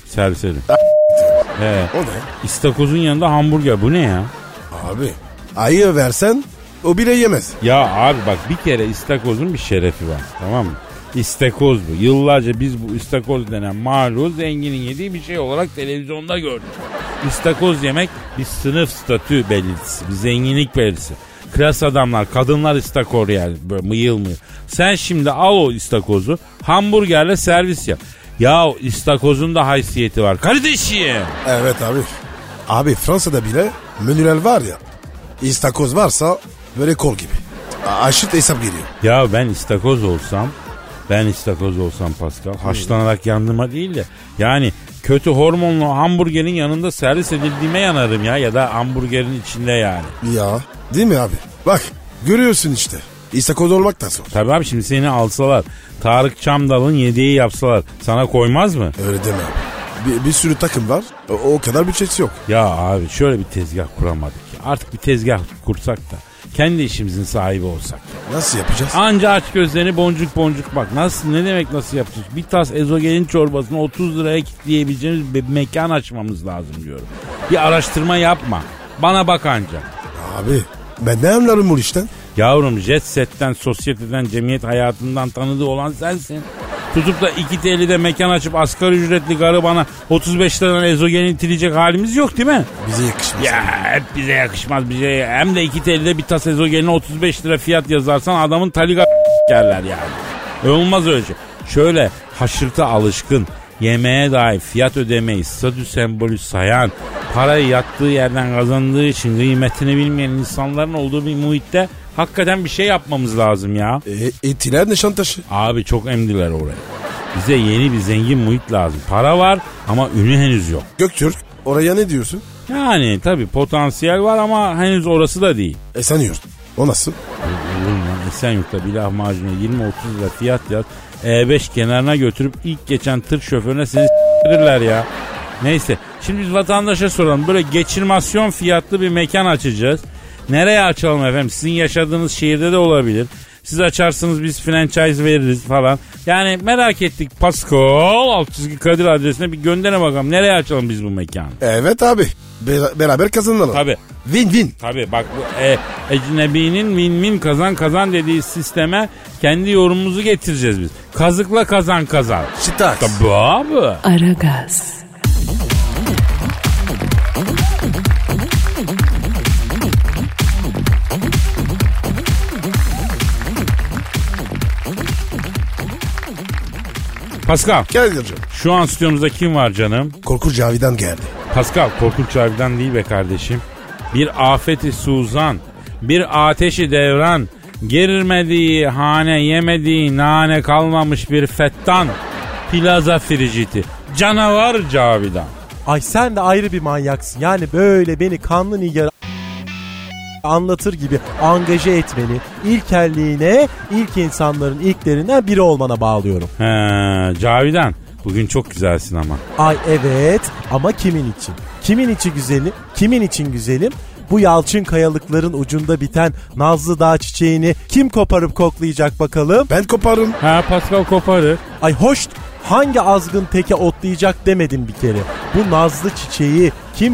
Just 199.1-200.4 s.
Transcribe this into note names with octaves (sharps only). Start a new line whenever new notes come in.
F#2 C3 F#3 B3
D4 E5
F#5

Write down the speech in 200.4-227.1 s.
anlatır gibi angaje etmeni, ilkelliğine, ilk insanların ilklerinden biri olmana bağlıyorum. He, Cavidan bugün çok güzelsin ama. Ay evet ama kimin için? Kimin için güzelim? Kimin için güzelim? Bu yalçın kayalıkların ucunda biten nazlı dağ çiçeğini kim koparıp koklayacak bakalım? Ben koparım. Ha Pascal koparır. Ay hoş hangi azgın teke otlayacak demedim bir kere. Bu nazlı çiçeği kim